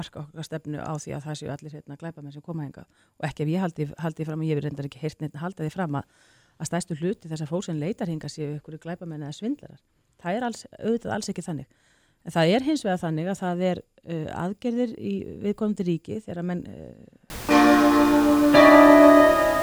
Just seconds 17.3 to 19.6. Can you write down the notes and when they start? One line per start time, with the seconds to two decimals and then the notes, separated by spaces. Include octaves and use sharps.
17.49 A#2 A3 D4 F4
18.54 C#4 D#4 E4 F#4 D5 D#5